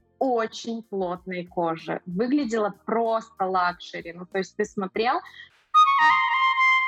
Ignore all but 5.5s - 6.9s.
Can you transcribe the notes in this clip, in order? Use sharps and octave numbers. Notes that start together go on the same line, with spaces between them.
D#6
C#6
A#5
C6
A#5
C6
C6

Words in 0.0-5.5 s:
очень плотной кожи. Выглядела просто luxury. Ну, то есть ты смотрел,